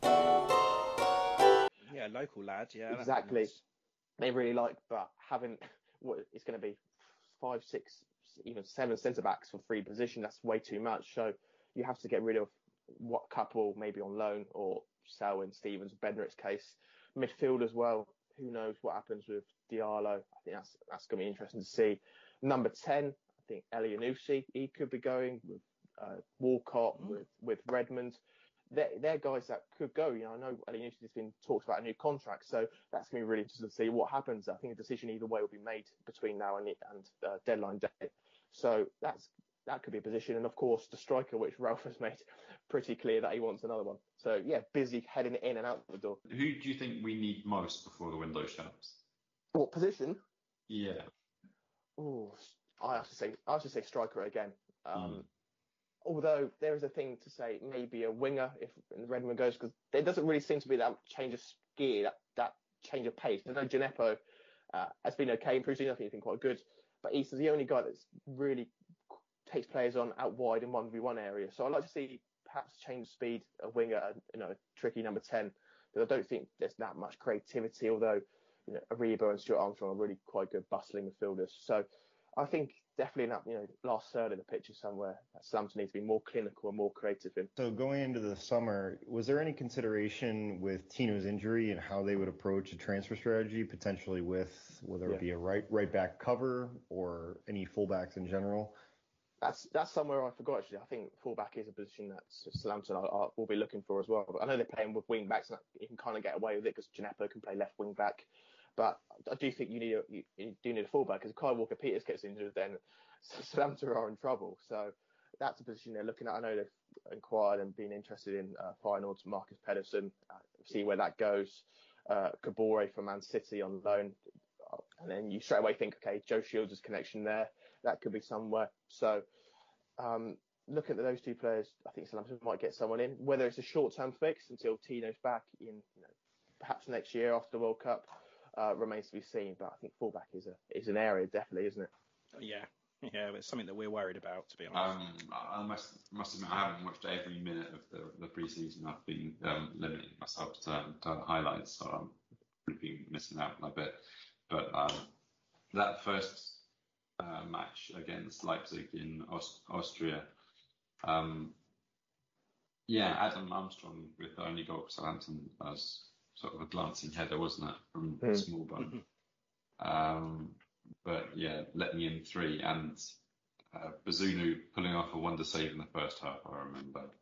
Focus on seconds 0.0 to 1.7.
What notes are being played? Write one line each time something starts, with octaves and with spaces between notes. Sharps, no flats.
E2 D3 F#4 E5
A4 C5 D#5 A#5
A#4 C#5 F#5
E4 G4 A4 B4